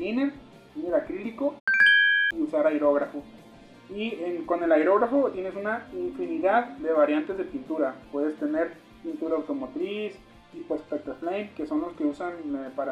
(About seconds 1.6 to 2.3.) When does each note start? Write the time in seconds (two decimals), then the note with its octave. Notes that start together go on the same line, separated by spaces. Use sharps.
1.68 G6
1.74 D7
1.80 G#6
1.86 G7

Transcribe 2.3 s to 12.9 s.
y usar aerógrafo. Y en- con el aerógrafo tienes una infinidad de variantes de pintura. Puedes tener pintura automotriz, tipo Spectraflame, que son los que usan eh, para